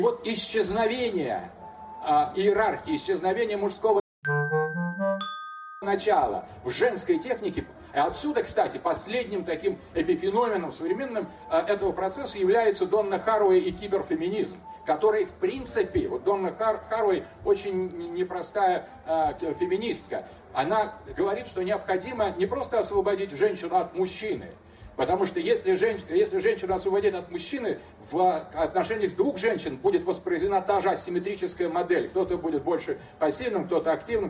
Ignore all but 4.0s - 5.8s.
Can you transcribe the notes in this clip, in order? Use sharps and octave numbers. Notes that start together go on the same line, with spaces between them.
D3 G6
D#3
F3
G3
D#6